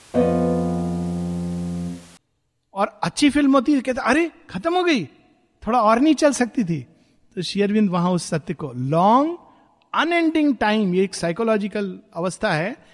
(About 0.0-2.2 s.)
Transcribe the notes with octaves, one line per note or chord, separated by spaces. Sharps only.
F2 B3 D#5